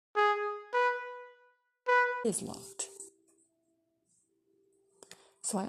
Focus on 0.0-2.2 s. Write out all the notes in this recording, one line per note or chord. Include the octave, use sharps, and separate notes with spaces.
G#4
B4
B4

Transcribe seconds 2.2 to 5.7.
is locked. So I